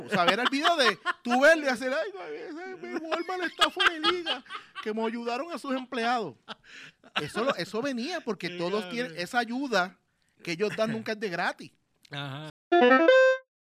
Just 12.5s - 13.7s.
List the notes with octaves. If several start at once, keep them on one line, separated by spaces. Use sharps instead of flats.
F4
B3
C4
E4
C5